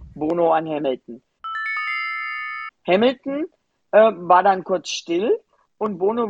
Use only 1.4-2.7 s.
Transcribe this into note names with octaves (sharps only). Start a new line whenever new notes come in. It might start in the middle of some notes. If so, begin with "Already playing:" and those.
E6
A6
C#7
D#6
C7